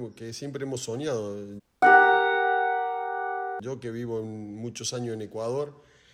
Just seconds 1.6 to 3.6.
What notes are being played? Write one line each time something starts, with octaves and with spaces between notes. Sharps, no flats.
G4 A#4 F#5